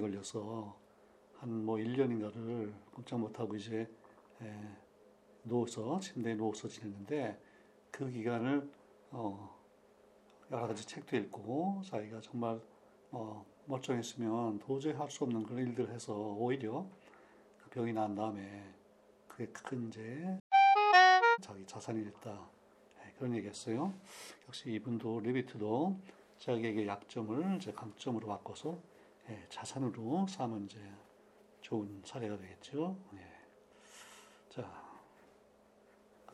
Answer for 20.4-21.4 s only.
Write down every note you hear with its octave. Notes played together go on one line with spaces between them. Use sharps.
G5
G#4
F#4
A#4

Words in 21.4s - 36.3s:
자기 자산이 됐다. 네, 그런 얘기 했어요. 역시 이분도 레비트도 자기에게 약점을 이제 강점으로 바꿔서 예, 자산으로 삼은 이제 좋은 사례가 되겠죠. 예. 자, 그